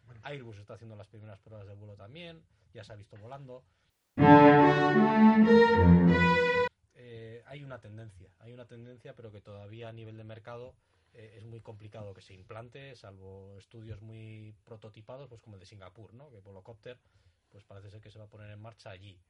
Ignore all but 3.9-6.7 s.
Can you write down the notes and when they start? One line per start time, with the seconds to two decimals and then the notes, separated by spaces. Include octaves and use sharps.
4.21 D3
4.59 F#4
4.97 A3
5.45 A#4
5.78 F2
6.10 B4